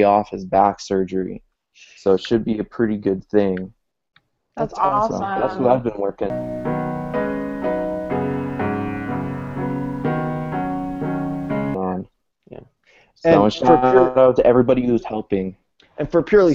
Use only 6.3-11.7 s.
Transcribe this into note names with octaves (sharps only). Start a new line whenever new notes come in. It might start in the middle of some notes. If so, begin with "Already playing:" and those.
Already playing: B2 F#3 D#4
D#3 F#3 B3
G#3 C#4 B4 D#5
F#3 D#4 B4
F#2 C#3 B3 G#4
G#2 F#3 C#4
F#2 C#3 B3
C#3 F#3 B3
D#3 B3 F#4
F#3 C#4 F#4
D#3 F#3 C#4
C#3 G#3 C#4